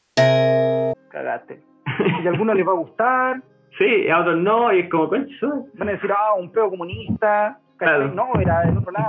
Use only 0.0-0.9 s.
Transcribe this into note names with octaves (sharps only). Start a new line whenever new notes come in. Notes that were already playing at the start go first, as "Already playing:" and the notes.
C3 G#4 A#4